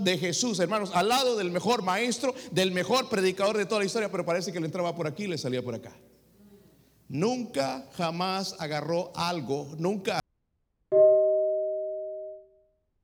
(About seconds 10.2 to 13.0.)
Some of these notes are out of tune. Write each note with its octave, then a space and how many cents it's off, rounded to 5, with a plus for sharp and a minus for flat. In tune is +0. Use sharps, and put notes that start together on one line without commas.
G4 -30 D#5 +0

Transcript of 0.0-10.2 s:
de Jesús, hermanos, al lado del mejor maestro, del mejor predicador de toda la historia, pero parece que le entraba por aquí y le salía por acá. Nunca, jamás agarró algo, nunca